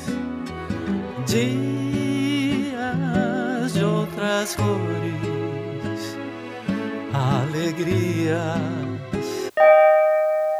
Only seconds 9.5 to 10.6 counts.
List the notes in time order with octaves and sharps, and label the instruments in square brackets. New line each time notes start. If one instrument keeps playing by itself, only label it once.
[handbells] D#5 G5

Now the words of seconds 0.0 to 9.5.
dias de outras cores alegrias